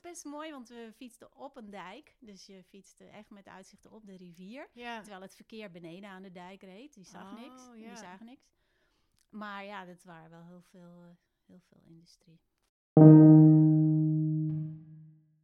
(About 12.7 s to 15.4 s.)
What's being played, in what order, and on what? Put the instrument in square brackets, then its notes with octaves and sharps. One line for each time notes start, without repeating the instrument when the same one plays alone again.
[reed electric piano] D#3 D#4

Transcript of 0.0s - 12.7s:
ook best mooi, want we fietsten op een dijk. Dus je fietste echt met uitzicht op de rivier. Terwijl het verkeer beneden aan de dijk reed. Die zag oh, niks. Die zagen niks. Maar ja, dat waren wel heel veel, uh, heel veel industrie.